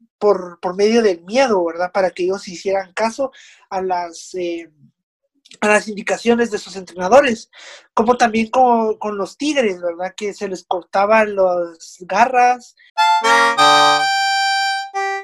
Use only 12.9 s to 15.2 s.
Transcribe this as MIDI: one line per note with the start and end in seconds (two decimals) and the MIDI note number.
12.98 13.18 77
12.98 13.18 81
13.24 13.50 58
13.24 13.50 61
13.24 13.50 70
13.58 13.97 50
13.58 13.97 79
13.58 13.97 87
13.99 14.85 79
14.94 15.17 67